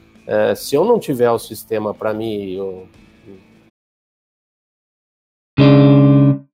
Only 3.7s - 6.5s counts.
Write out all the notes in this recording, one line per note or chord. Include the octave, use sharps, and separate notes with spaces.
C#3 G#3 D4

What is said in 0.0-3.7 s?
uh, se eu não tiver o sistema para me